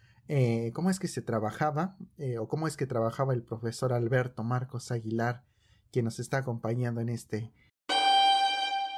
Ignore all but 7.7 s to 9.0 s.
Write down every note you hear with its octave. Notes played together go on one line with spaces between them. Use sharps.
G5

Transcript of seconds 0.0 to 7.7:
eh, cómo es que se trabajaba eh, o cómo es que trabajaba el profesor Alberto Marcos Aguilar, quien nos está acompañando en este